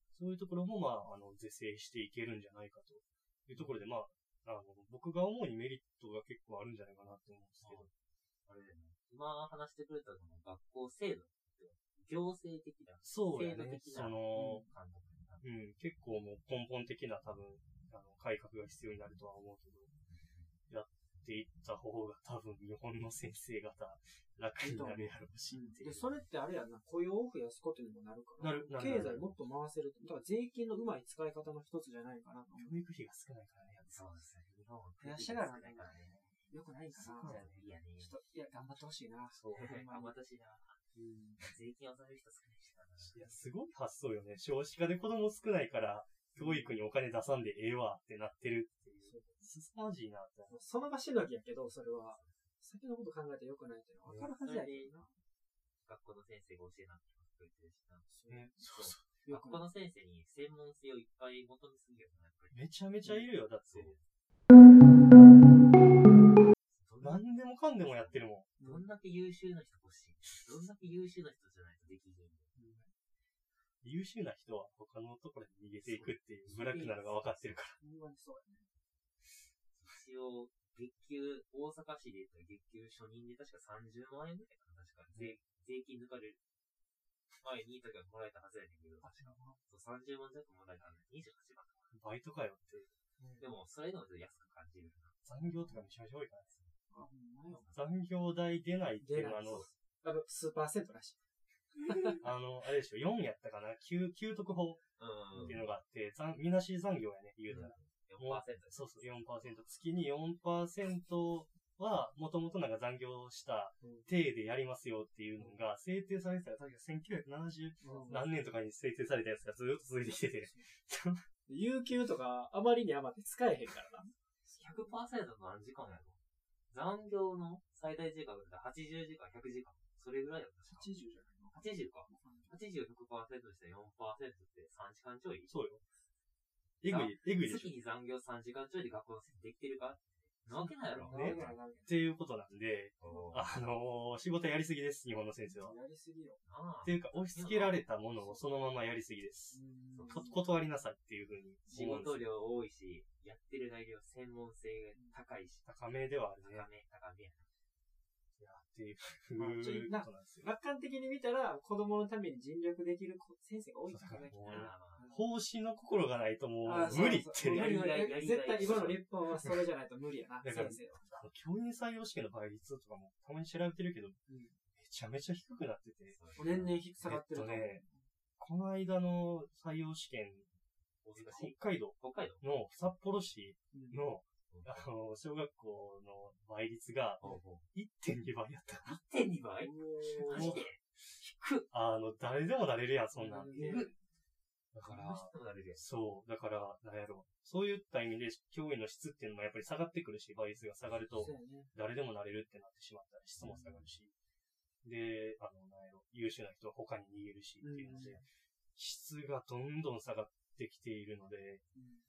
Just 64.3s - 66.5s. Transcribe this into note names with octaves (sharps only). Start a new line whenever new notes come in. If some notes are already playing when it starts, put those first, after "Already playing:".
B3
C#3
B3
C#3
F#4
G#3
G#4